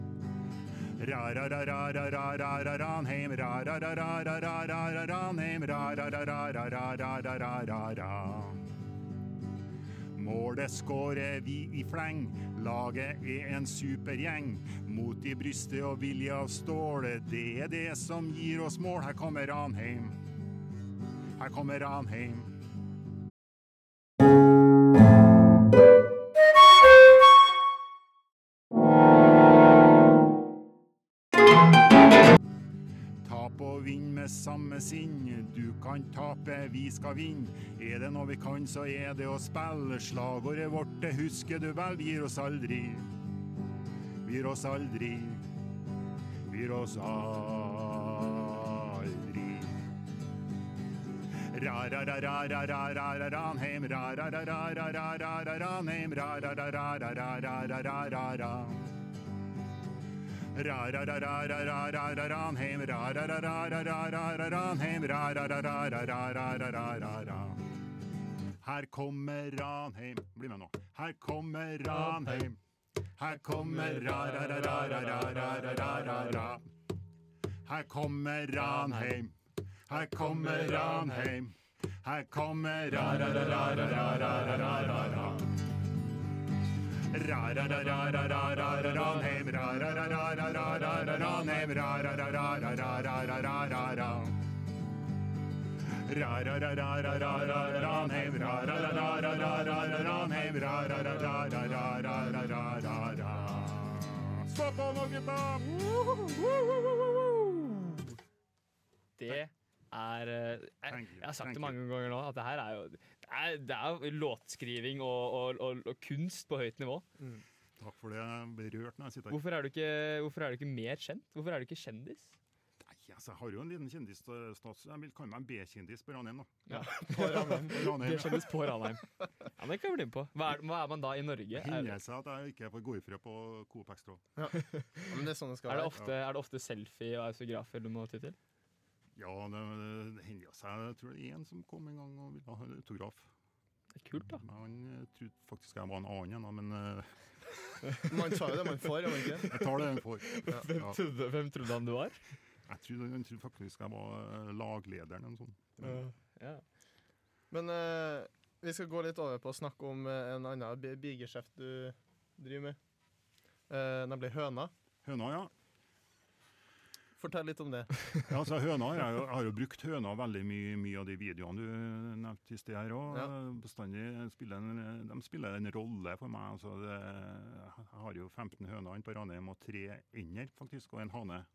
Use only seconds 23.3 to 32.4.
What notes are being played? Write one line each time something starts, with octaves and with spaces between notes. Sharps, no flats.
C#3
F2 A2
B4 D5
D#5
C#6
C5
C#6
A#2 D#3 F3 A3 B3
F4 G#4
E3 C6
G5
G#3 A3 C#4 E4 G4
G3 A#3 D4 A4 B4 E5
E3 F3 G3 D4 D#4 A#4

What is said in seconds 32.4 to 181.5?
Tap og vinn med samme sinn. Du kan tape, vi skal vinne. Er det noe vi kan, så er det å spille. Slagordet vårt, det husker du vel, vi gir oss aldri. Vi gir oss aldri. Vi gir oss aldri. Ra-ra-ra-ra-ra-ra-ra-ranheim, ra-ra-ra-ra-ra-ra-ra-ranheim, ra-ra-ra-ra-ra-ra-ra-ra-ra. Ra-ra-ra-ra-ra-ra-ra-ranheim, ra-ra-ra-ra-ra-ra-ra-ranheim, ra-ra-ra-ra-ra-ra-ra-ra. Her kommer Ranheim. Bli med nå. Her kommer Ranheim. Her kommer ra-ra-ra-ra-ra-ra-ra-ra-ra. Her kommer Ranheim. Her kommer Ranheim. Her kommer ra-ra-ra-ra-ra-ra-ra-ra-ra. Ra-ra-ra-ra-ra-ra-ra-ra-ranheim, ra-ra-ra-ra-ra-ra-ra-ranheim, ra-ra-ra-ra-ra-ra-ra-ra-ra. Ra-ra-ra-ra-ra-ra-ra-ranheim, ra-ra-ra-ra-ra-ra-ra-ranheim, ra-ra-ra-ra-ra-ra-ra-ra-ra. Stå på nå, gutta! Det er eh, jeg, jeg har sagt det mange ganger nå, at det her er jo Det er, det er låtskriving og, og, og, og kunst på høyt nivå. Takk for det. Jeg blir rørt når jeg sitter her. Hvorfor er, du ikke, hvorfor er du ikke mer kjent? Hvorfor er du ikke kjendis? Nei, altså, jeg har jo en liten kjendisstatus. Jeg vil kalle meg en B-kjendis på Ranheim. da. Ja. På Ranheim. B-kjendis på Ranheim. Ja, det kan jeg bli med på. Hva er, hva er man da i Norge? Det Er, hender seg at jeg ikke får gå ifra på Coop Extra. Ja, men det er sånn det skal er, det være. ofte, er det ofte selfie og autografer du må ty til? Ja, det, det hender seg. Jeg tror det er en som kom en gang og ville ha en autograf. Det er kult, da. Men Han eh, trodde faktisk jeg var en annen da, men eh, Man sa jo det man får, gjør man ikke? jeg tar det man får. Ja. Hvem trodde, hvem trodde han du var? Jeg trodde, han trodde faktisk jeg var eh, laglederen eller noe sånt. yeah. Men uh, vi skal gå litt over på å snakke om en annen bi- bigeskjeft du driver med. uh, nemlig høna. Høna, ja. Fortell litt om det. ja altså, høna, jeg, har har jo brukt høna veldig mye, mye av de videoene du nevnte i sted her òg. Ja. Bestandig spiller en, de spiller en rolle for meg. Altså, det, jeg har jo 15 høner på Ranheim og tre ender faktisk, og en hane.